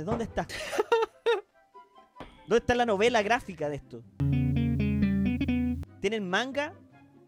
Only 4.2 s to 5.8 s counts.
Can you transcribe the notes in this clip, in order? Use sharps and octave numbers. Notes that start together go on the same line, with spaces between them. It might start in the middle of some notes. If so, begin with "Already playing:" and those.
Already playing: E2 C#3
B3
A#3
G#3
G3
B3
C#4
B3